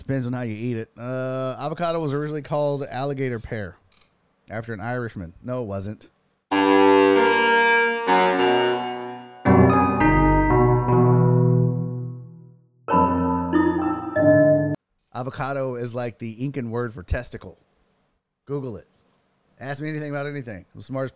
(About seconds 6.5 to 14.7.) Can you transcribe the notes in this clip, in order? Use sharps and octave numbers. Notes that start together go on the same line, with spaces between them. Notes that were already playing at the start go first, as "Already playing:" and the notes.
G2
A#3
F#2
B2
F#2 B2 G3 C4
G#5 D#6
G1 D#4 A#5 G6 B6
B2
B2 E3
F2 A#4 C#5 A5 B5 E6
D#4 E4 D#6
G5 E6
G#1 D3 D#5